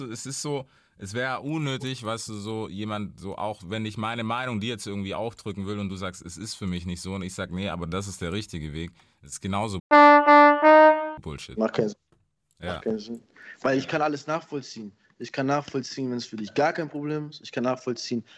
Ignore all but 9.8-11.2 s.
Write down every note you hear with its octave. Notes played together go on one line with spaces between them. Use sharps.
D4
D4
D#4